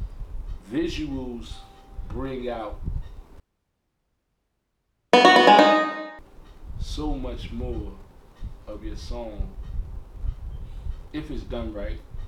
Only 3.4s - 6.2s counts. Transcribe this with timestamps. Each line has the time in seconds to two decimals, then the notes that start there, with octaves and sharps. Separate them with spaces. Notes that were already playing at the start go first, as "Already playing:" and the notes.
5.13 B3
5.25 F#4
5.36 B3
5.47 G#3
5.59 D#4